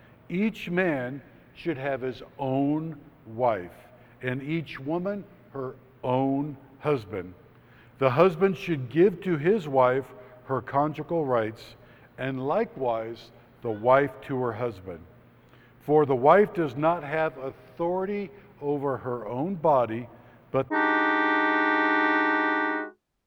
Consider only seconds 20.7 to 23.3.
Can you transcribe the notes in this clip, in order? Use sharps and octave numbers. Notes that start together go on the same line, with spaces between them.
G#3 D4 D#4 F#4 G4